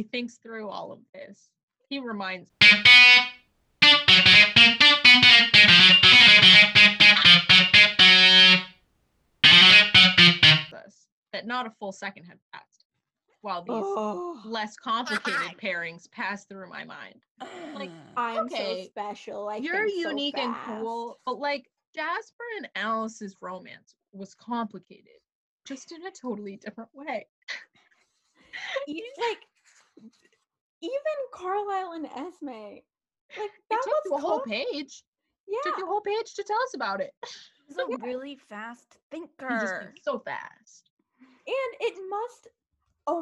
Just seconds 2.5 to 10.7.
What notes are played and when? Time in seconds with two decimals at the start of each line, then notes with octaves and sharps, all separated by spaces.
2.62 G#3
2.86 B3
3.84 D4
4.09 F#3
4.26 F#3
4.33 G#3
4.57 A#3
4.81 D4
5.06 B3
5.23 B3
5.30 A#3
5.54 G#3
5.69 F3
5.80 F#3
6.04 F#3
6.12 B3
6.21 A#3
6.28 G#3
6.43 F#3
6.53 G#3
6.77 G#3
7.01 G#3
7.26 F3
7.50 F#3
7.75 G#3
8.00 F#3
9.45 D#3
9.53 F3
9.62 F#3
9.70 G#3
9.95 F#3
10.19 F3
10.44 D#3